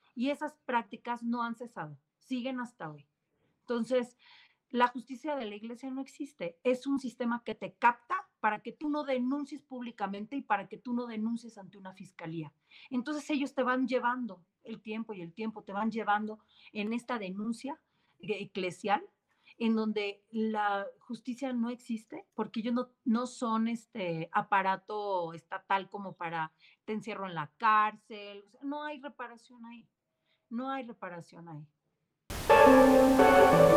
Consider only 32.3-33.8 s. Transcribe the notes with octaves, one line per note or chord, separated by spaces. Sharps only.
A4 A#4 C#5 D5 G#5 A5
C4
G4 A4 C#5 F#5
E3 D5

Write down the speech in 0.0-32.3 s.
Y esas prácticas no han cesado, siguen hasta hoy. Entonces, la justicia de la iglesia no existe. Es un sistema que te capta para que tú no denuncies públicamente y para que tú no denuncies ante una fiscalía. Entonces ellos te van llevando, el tiempo y el tiempo te van llevando en esta denuncia eclesial en donde la justicia no existe, porque ellos no, no son este aparato estatal como para te encierro en la cárcel, no hay reparación ahí, no hay reparación ahí.